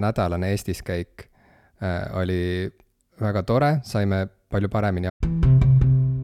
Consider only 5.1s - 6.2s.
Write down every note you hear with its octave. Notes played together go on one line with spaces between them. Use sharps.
E3
C3
C3
C3